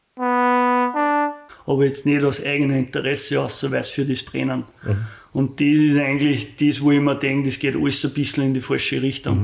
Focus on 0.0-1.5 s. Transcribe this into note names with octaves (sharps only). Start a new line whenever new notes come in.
B3
D4